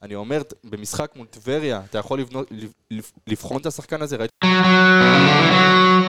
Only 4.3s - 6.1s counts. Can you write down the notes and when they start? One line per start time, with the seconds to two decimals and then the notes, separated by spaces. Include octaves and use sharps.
4.43 F#3
4.64 F#3
5.01 B2
5.13 C#3
5.26 D3
5.39 E3
5.51 F#3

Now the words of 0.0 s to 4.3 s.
אני אומר, במשחק מול טבריה, אתה יכול לבנות, לב- לב- לבחון את השחקן הזה, ראית